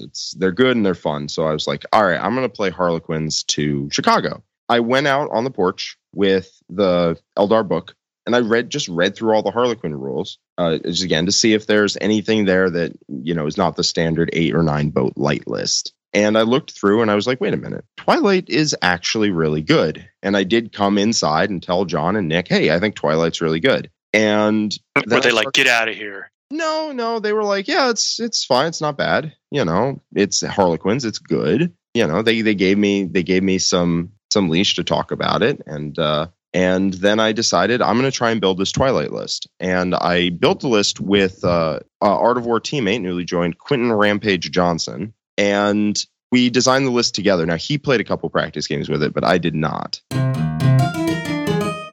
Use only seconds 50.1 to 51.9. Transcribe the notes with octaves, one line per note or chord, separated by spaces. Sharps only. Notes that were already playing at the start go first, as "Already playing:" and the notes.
C3
D#2
C3
F5
E4
A#4
D4
G#3
D#5